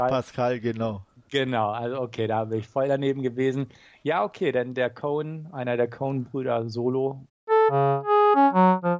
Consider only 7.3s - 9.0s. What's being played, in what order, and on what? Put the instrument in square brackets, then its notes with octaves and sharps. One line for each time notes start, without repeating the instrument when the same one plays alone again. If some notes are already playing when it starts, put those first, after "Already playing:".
[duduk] A4
C#3
G#4
C#4
F#3
F3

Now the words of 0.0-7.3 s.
durch Pascal, genau. Genau, also okay, da bin ich voll daneben gewesen. Ja, okay, denn der Cohen, einer der Cohen-Brüder Solo.